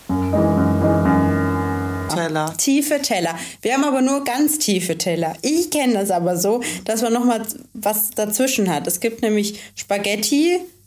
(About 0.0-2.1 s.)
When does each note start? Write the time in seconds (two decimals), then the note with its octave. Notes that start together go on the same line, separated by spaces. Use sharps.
0.09 F#2
0.33 E3 G#3 D#4
0.57 F#2
0.81 E3 G#3 D#4
1.05 F#2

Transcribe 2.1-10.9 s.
Tiefe Teller. Tiefe Teller. Wir haben aber nur ganz tiefe Teller. Ich kenne das aber so, dass man noch mal was dazwischen hat. Es gibt nämlich Spaghetti